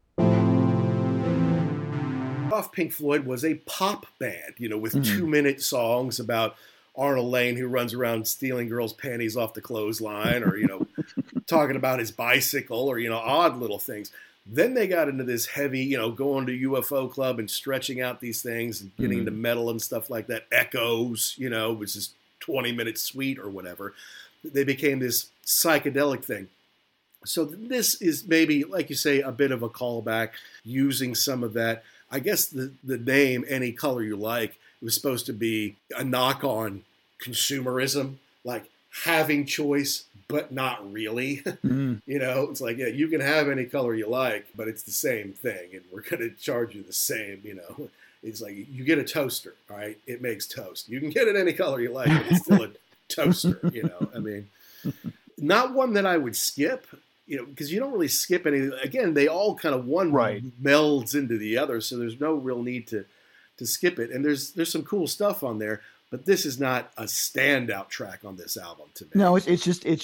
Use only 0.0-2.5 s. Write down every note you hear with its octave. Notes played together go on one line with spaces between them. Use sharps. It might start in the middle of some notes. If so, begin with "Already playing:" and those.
A2 C3 F3 A3 C4
E2 E3
D3
C3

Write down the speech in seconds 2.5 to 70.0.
off, Pink Floyd was a pop band, you know, with Mhm. two minute songs about Arnold Layne who runs around stealing girls' panties off the clothesline or, you know, talking about his bicycle or, you know, odd little things. Then they got into this heavy, you know, going to UFO Club and stretching out these things and getting Mhm. into Meddle and stuff like that. Echoes, you know, which is 20 minutes suite or whatever. They became this psychedelic thing. So this is maybe, like you say, a bit of a callback using some of that. I guess the, the name, Any Color You Like, was supposed to be a knock on consumerism, like having choice, but not really. Mhm. you know, it's like, yeah, you can have any color you like, but it's the same thing, and we're going to charge you the same, you know. It's like you get a toaster, all right? It makes toast. You can get it any color you like, but it's still a toaster, you know. I mean, not one that I would skip, you know, because you don't really skip any. Again, they all kind of one Right. melds into the other, so there's no real need to to skip it. And there's there's some cool stuff on there, but this is not a standout track on this album to me. No, it's it's just it's